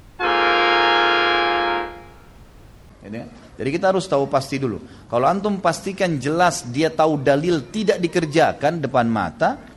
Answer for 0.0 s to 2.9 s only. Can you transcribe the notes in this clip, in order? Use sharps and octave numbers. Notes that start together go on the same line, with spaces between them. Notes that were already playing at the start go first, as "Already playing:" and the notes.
G#2 A#3 F4 A4 A#4 G#5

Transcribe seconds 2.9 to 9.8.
Ya, Jadi kita harus tahu pasti dulu. Kalau antum pastikan jelas dia tahu dalil tidak dikerjakan depan mata,